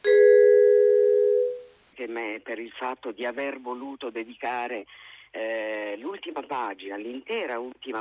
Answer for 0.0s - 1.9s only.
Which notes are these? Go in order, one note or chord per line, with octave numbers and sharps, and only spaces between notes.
G#4 B4